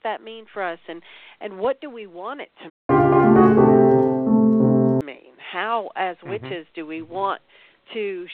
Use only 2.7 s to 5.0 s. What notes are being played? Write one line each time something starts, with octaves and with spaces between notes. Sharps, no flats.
C#2 F4 G4
F4 G4
A3
F#4 G#4
C3 G4 A4
C3
A3
C3